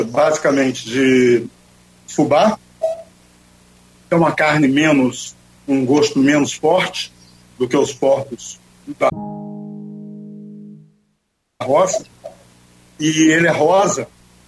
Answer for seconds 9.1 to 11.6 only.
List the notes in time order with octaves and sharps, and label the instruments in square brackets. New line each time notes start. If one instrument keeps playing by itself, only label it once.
[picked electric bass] D#3 G#3